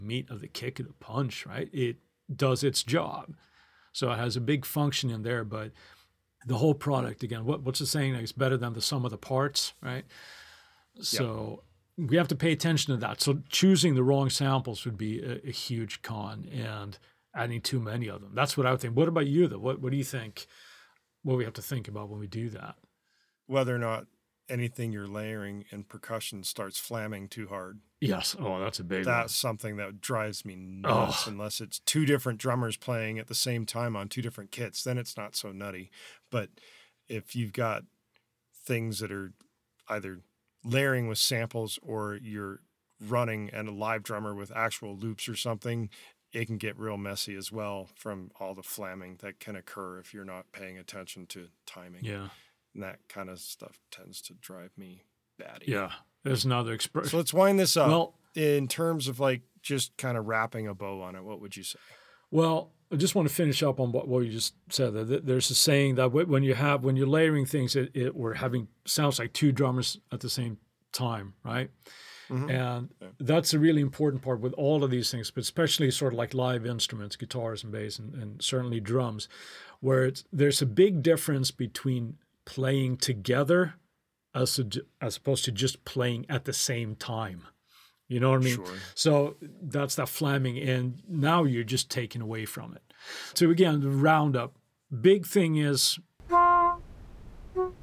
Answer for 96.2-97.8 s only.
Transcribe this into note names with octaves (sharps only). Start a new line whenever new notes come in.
F4
F#4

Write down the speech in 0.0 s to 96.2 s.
meat of the kick of the punch, right? It does its job. So it has a big function in there, but the whole product again, what, what's the saying? It's better than the sum of the parts, right? So we have to pay attention to that. So choosing the wrong samples would be a, a huge con, and adding too many of them. That's what I would think. What about you, though? What What do you think? What we have to think about when we do that? Whether or not anything you're layering in percussion starts flamming too hard. Yes. Oh, that's a big That's something that drives me nuts unless it's two different drummers playing at the same time on two different kits. Then it's not so nutty. But if you've got things that are either layering with samples or you're running and a live drummer with actual loops or something, it can get real messy as well from all the flamming that can occur if you're not paying attention to timing. Yeah. And that kind of stuff tends to drive me batty. Yeah. There's another expression. So let's wind this up. Well- in terms of like just kind of wrapping a bow on it, what would you say? Well, I just want to finish up on what, what you just said. That there's a saying that when you have when you're layering things, it, it we're having sounds like two drummers at the same time, right? Mm-hmm. And that's a really important part with all of these things, but especially sort of like live instruments, guitars and bass, and, and certainly drums, where it's, there's a big difference between playing together as, a, as opposed to just playing at the same time. You know what I mean? Sure. So that's that flamming, and now you're just taken away from it. So again, the roundup. Big thing is